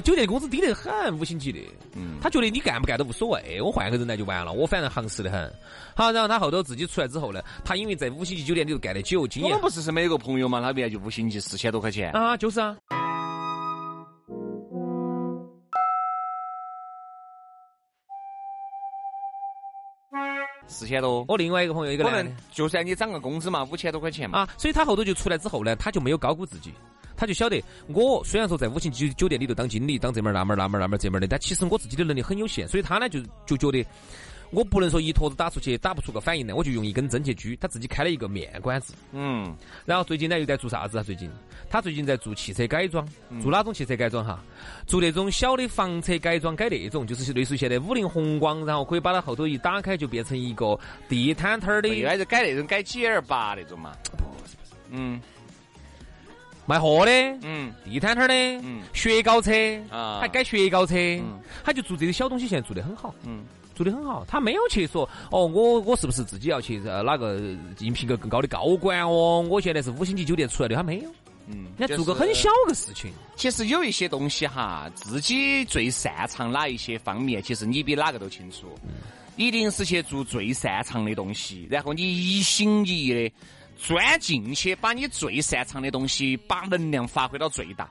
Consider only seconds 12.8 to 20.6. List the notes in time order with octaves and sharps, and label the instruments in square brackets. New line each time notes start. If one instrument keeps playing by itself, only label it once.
[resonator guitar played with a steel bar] C#3 E3 [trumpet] D#6
[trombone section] B1 G#3 F4 A#4
F3 B3
[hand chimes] F#5 E6
[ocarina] G5
[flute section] C#4